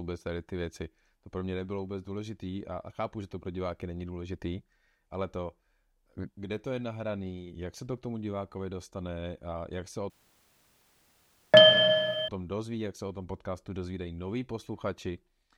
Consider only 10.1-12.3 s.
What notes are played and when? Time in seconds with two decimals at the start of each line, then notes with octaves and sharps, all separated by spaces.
11.54 D#5 G7